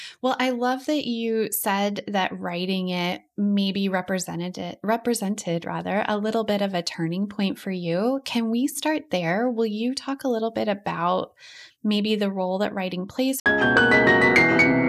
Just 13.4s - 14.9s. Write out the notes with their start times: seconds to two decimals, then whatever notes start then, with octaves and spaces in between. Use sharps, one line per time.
13.46 C#2 G#6
13.61 B2 G6
13.76 A#3 F#6
13.91 C#2 B6
14.07 F#3 A#6
14.21 B2 B6
14.36 E3 C7
14.51 C2
14.59 C#7
14.66 C3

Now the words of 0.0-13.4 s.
Well, I love that you said that writing it maybe represented it represented rather a little bit of a turning point for you. Can we start there? Will you talk a little bit about maybe the role that writing plays